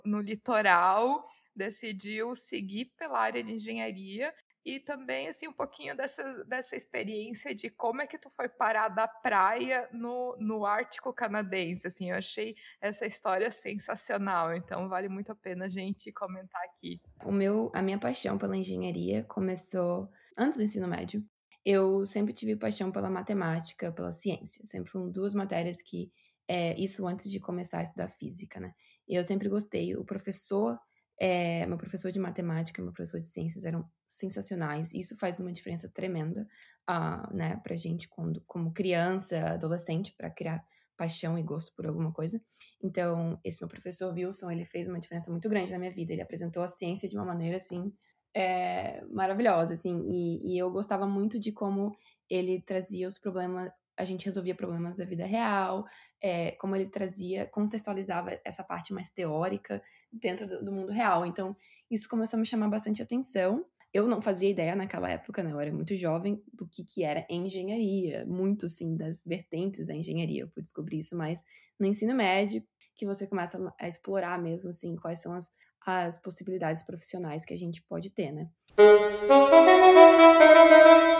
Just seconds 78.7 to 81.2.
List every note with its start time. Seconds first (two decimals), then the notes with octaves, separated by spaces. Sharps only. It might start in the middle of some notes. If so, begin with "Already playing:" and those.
78.79 G#3
79.30 C#4
79.53 E4
79.67 F#4
79.82 F#4
79.96 E4
80.19 E4
80.41 D#4
80.55 E4
80.71 D#4
80.85 E4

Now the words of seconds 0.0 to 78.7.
no litoral, decidiu seguir pela área de engenharia e também assim um pouquinho dessa, dessa experiência de como é que tu foi parar da praia no, no Ártico canadense, assim, eu achei essa história sensacional, então vale muito a pena a gente comentar aqui. O meu, a minha paixão pela engenharia começou antes do ensino médio. Eu sempre tive paixão pela matemática, pela ciência, sempre foram duas matérias que é, isso antes de começar a estudar física, né? Eu sempre gostei. O professor é, meu professor de matemática, meu professor de ciências eram sensacionais. Isso faz uma diferença tremenda, uh, né, pra gente quando, como criança, adolescente, para criar paixão e gosto por alguma coisa. Então, esse meu professor Wilson, ele fez uma diferença muito grande na minha vida. Ele apresentou a ciência de uma maneira assim é, maravilhosa, assim, e, e eu gostava muito de como ele trazia os problemas, a gente resolvia problemas da vida real, é, como ele trazia, contextualizava essa parte mais teórica dentro do, do, mundo real. Então, isso começou a me chamar bastante atenção. Eu não fazia ideia naquela época, né? Eu era muito jovem do que, que era engenharia, muito, sim, das vertentes da engenharia. Eu fui descobrir isso mais no ensino médio, que você começa a explorar mesmo, assim, quais são as, as possibilidades profissionais que a gente pode ter, né?